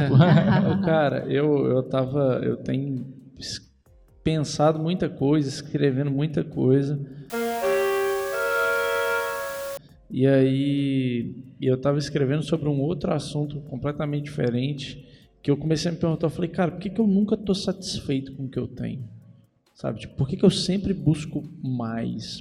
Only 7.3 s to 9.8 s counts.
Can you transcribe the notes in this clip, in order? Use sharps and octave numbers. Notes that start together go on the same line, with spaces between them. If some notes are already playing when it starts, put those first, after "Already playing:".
A#3
G4 C#5
A#4 E5